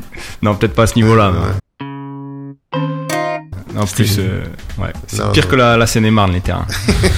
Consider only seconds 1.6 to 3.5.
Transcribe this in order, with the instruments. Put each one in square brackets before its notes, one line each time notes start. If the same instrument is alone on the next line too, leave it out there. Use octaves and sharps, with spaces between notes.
[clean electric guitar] C#3
[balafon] D#3 C4 C#4 [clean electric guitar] C5
[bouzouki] D#4 F4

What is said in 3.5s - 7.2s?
mais- En plus, euh, ouais, c'est Non, pire non. que la, la Seine-et-Marne, les terrains.